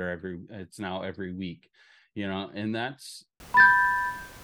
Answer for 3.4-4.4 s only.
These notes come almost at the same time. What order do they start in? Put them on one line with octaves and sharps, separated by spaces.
B5 A6 G6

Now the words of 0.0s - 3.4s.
Or every it's now every week you know, and that's